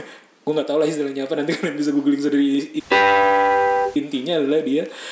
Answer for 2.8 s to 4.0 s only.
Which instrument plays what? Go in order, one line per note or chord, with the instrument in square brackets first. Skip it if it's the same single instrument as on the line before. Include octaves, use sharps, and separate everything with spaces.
[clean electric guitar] G4 B4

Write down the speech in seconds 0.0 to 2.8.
gue nggak tahu lah istilahnya apa nanti kalian bisa googling sendiri.